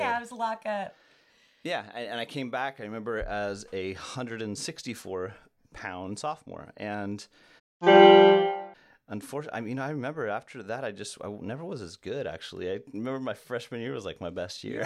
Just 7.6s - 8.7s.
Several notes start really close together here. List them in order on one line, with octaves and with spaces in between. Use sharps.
F3 G4 G3 F4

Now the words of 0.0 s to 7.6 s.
calves lock up? Yeah, and, and I came back. I remember as a 164 pound sophomore, and